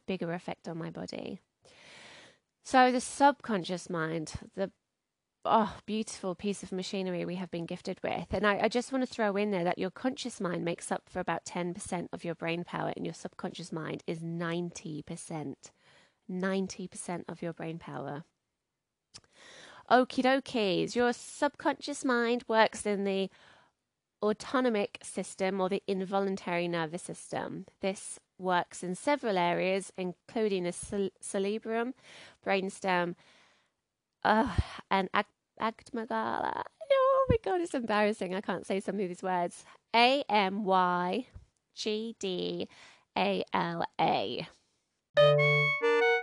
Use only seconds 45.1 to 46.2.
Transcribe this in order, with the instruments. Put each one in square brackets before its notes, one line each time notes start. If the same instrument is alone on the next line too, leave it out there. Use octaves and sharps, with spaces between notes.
[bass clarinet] D3 [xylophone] D5 [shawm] D#5
[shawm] C#6
[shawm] D4 [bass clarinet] A#4
[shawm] F#5